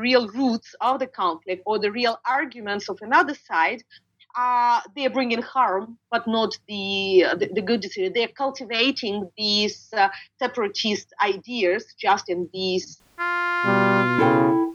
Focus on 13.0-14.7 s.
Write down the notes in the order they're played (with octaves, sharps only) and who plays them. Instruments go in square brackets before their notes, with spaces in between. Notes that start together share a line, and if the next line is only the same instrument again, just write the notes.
[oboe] F4
[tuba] B2 [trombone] G3
[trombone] C#3 [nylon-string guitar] E4 A4 G5